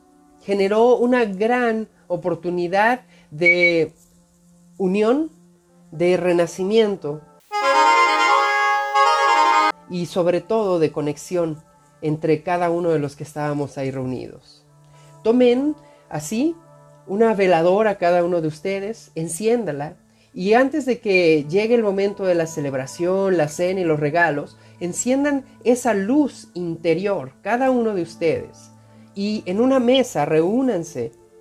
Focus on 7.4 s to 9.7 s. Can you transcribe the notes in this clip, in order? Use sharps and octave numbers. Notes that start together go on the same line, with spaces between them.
G#4
C#4 F4
D#4 G#4
F4 A#4
F4 A#4
D#4 G#4
F4 A#4
G#4 C#5
G#4 C#5
A#4 D#5
G#4 C#5
F4 A#4
D#4 G#4
F4 A#4
D#4 G#4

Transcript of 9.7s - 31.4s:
y sobre todo de conexión entre cada uno de los que estábamos ahí reunidos. Tomen así una veladora cada uno de ustedes, enciéndala y antes de que llegue el momento de la celebración, la cena y los regalos, enciendan esa luz interior, cada uno de ustedes, y en una mesa reúnanse